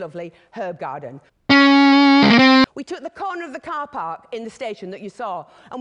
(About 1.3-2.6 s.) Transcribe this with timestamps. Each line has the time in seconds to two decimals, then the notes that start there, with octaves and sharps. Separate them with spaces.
1.50 C#4
2.22 G#3
2.30 A#3
2.39 C4